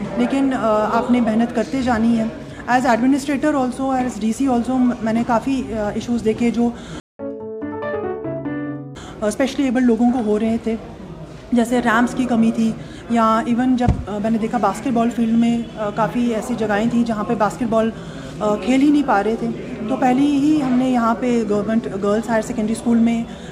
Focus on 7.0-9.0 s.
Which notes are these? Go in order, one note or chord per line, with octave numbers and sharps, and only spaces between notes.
A3 C#4
A3
A3 D4
A4
A3 D5
G#4
D2 F#4
C#3 E4
B3 D4
C#3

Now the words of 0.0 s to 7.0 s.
لیکن آپ نے محنت کرتے جانی ہے as administrator also as D C also میں نے کافی ایشوز دیکھے جو